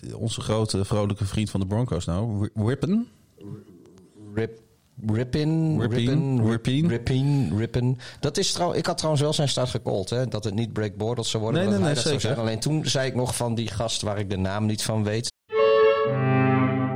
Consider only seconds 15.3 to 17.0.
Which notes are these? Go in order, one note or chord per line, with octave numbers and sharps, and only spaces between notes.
A4 C#5
G#2 C3